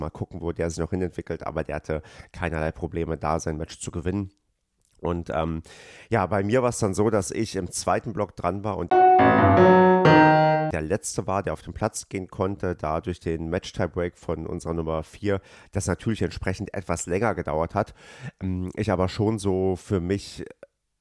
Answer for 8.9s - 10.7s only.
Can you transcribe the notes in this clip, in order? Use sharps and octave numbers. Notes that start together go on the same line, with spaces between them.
F#4
A1
G2
F#3
D#3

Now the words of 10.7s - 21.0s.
der letzte war, der auf den Platz gehen konnte, da durch den Match-Tie-Break von unserer Nummer 4, das natürlich entsprechend etwas länger gedauert hat. Ähm, ich aber schon so für mich